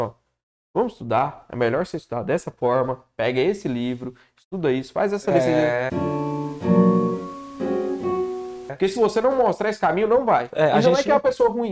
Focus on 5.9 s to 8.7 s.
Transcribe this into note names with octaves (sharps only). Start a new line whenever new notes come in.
D3 C#4 E4 F4
B2 F3 F#3 A#3 D4
C#4
G#3 C4 C#4 F#4 G4
B3 F#4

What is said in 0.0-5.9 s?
ó, vamos estudar, é melhor você estudar dessa forma, pega esse livro, estuda isso, faz essa. É.